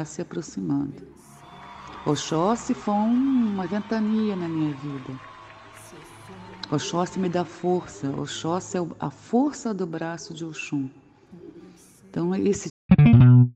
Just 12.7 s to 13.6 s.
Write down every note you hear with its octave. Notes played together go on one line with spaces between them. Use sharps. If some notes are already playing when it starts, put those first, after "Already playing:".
F#3
D3
A#3
A#2
B2